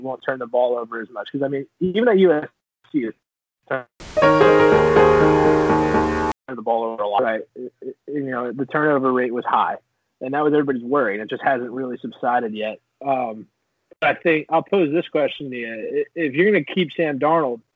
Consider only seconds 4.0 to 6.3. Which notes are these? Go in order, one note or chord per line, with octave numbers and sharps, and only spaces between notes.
D#5
D#3 A#4 C#5
G#4 C5
D#3
A#4
D#2
A#4
D#2 G#4 C5
D#3
D#3
D#2
D#2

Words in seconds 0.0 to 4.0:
won't turn the ball over as much. Because I mean, even at USC, he turned